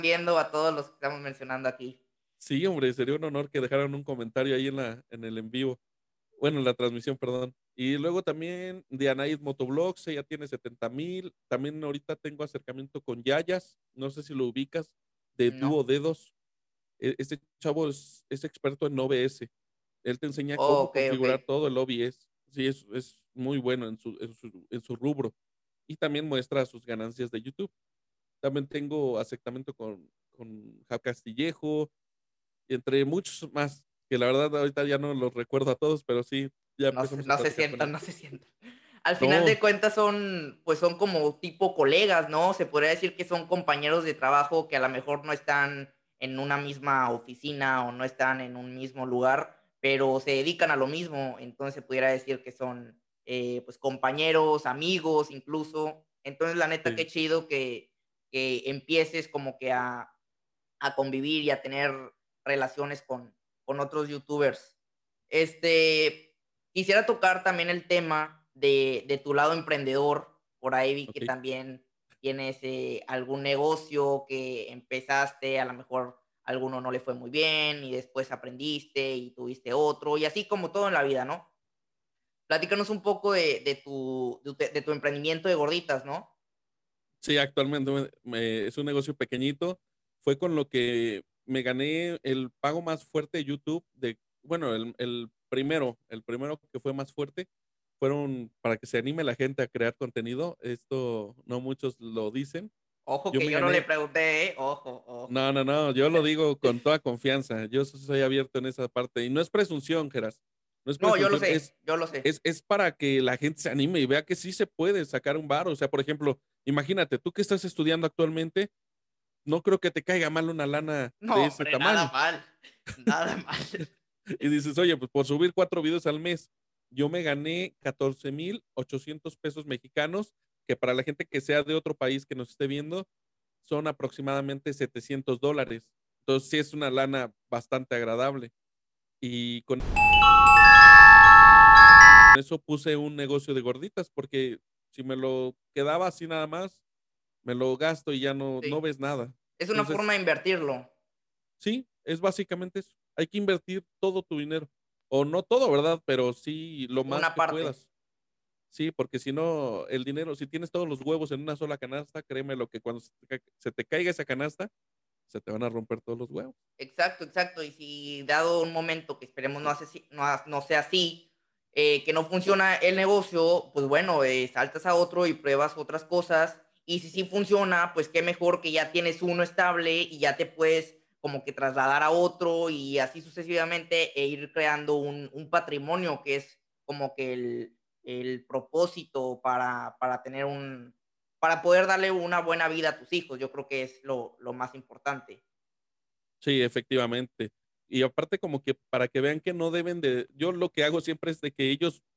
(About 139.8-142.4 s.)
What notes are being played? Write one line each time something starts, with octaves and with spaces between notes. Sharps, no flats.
G#5 E7
F#7
C#6 E6
F#7
G#5 E7
A6
G#6
C#6 E6
A6
A5
C#6 E6
A5
C#6 E6 G#6
A6
B5 B6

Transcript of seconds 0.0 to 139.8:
viendo a todos los que estamos mencionando aquí. Sí, hombre, sería un honor que dejaran un comentario ahí en, la, en el en vivo. Bueno, en la transmisión, perdón. Y luego también de Anaid Motoblogs, ella tiene 70 mil. También ahorita tengo acercamiento con Yayas, no sé si lo ubicas, de no. Dúo Dedos. E, este chavo es, es, experto en OBS. Él te enseña oh, cómo okay, configurar okay. todo el OBS. Sí, es, es muy bueno en su, en su, en su rubro. Y también muestra sus ganancias de YouTube. También tengo acercamiento con, con Jav Castillejo, entre muchos más, que la verdad ahorita ya no los recuerdo a todos, pero sí, ya no, se, no se sientan, no se sientan. Al final no. de cuentas son, pues son como tipo colegas, ¿no? Se podría decir que son compañeros de trabajo que a lo mejor no están en una misma oficina o no están en un mismo lugar, pero se dedican a lo mismo, entonces se pudiera decir que son eh, pues compañeros, amigos incluso. Entonces la neta, sí. qué chido que, que empieces como que a, a convivir y a tener relaciones con, con otros youtubers. Este, quisiera tocar también el tema de, de tu lado emprendedor. Por ahí vi okay. que también tienes eh, algún negocio que empezaste, a lo mejor alguno no le fue muy bien y después aprendiste y tuviste otro, y así como todo en la vida, ¿no? Platícanos un poco de, de, tu, de, de tu emprendimiento de gorditas, ¿no? Sí, actualmente me, me, es un negocio pequeñito. Fue con lo que me gané el pago más fuerte de YouTube, de, bueno, el, el, primero, el primero que fue más fuerte, fueron para que se anime la gente a crear contenido. Esto no muchos lo dicen. Ojo yo que yo gané... no le pregunté, ¿eh? ojo, ojo. No, no, no, yo lo digo con toda confianza. Yo soy abierto en esa parte. Y no es presunción, Geras. No, es no, yo lo sé, es, yo lo sé. Es, es, para que la gente se anime y vea que sí se puede sacar un bar. O sea, por ejemplo, imagínate, tú que estás estudiando actualmente, no creo que te caiga mal una lana no, de ese hombre, tamaño. Nada mal, nada mal. y dices, oye, pues por subir cuatro videos al mes, yo me gané 14 mil 800 pesos mexicanos, que para la gente que sea de otro país que nos esté viendo, son aproximadamente 700 dólares. Entonces sí es una lana bastante agradable. Y con